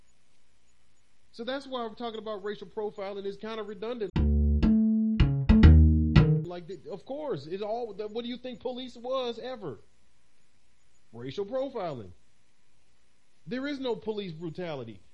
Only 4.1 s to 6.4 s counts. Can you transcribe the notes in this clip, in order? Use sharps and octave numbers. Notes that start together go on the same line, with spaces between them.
D2
A3
C#3
A3
D#2
D3 D#3